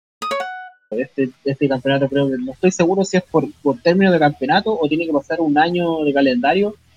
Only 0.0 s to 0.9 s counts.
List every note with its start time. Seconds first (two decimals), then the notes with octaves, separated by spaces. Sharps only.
0.22 D#6
0.31 C#5
0.40 F#5